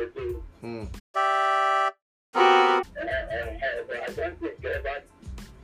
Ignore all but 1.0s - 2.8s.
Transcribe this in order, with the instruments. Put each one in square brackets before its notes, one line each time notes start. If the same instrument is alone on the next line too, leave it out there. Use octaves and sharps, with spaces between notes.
[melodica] G4 D5 E5
[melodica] B3 C4 A#4 [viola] F#4 G4